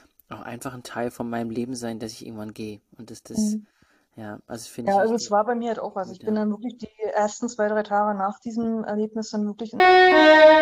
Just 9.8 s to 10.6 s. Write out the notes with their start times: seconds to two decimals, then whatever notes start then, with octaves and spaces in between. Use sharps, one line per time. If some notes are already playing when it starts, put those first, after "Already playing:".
Already playing: F#4
10.14 D#4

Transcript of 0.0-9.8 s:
auch einfach ein Teil von meinem Leben sein, dass ich irgendwann gehe und dass das, mhm ja, also finde ja, ich. Ja, also es war bei mir halt auch was. Ich bin dann wirklich die ersten zwei, drei Tage nach diesem Erlebnis dann wirklich in